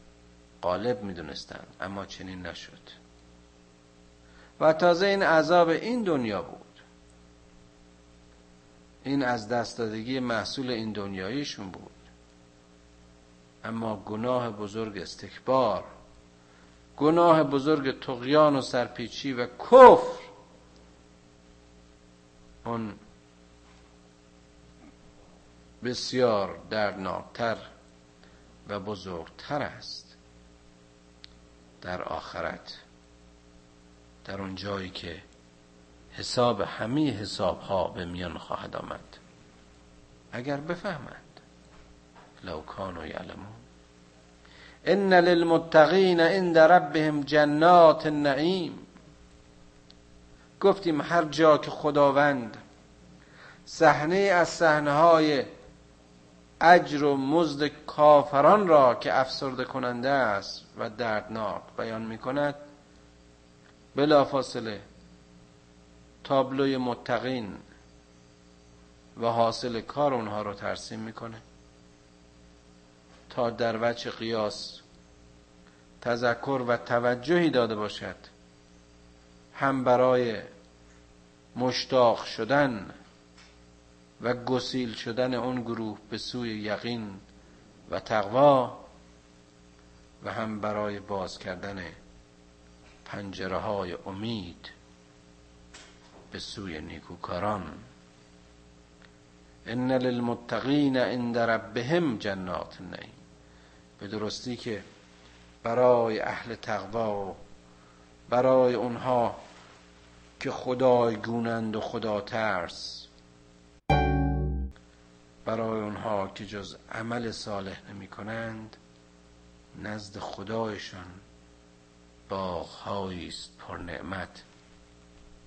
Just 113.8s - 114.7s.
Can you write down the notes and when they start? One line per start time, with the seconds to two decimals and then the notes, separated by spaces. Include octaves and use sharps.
113.90 C2 D3 C#4 F#4 G5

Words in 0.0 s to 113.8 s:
غالب می دونستند اما چنین نشد. و تازه این عذاب این دنیا بود. این از دست دادگی محصول این دنیاییشون بود. اما گناه بزرگ استکبار گناه بزرگ تقیان و سرپیچی و کفر اون بسیار دردناکتر و بزرگتر است. در آخرت. در اون جایی که حساب همه حساب ها به میان خواهد آمد. اگر بفهمند. لو کانوا یعلمون. ان للمتقین عند ربهم جنات النعیم. گفتیم هر جا که خداوند صحنه از صحنه های اجر و مزد کافران را که افسرده کننده است و دردناک بیان می کند بلا فاصله تابلوی متقین و حاصل کار اونها رو ترسیم می‌کنه. تا در وجه قیاس تذکر و توجهی داده باشد. هم برای مشتاق شدن و گسیل شدن اون گروه به سوی یقین و تقوا و هم برای باز کردن پنجره های امید به سوی نیکوکاران. ان للمتقین عند ربهم جنات النعیم. به درستی که برای اهل تقوا برای اونها که خدای گونند و خدا ترس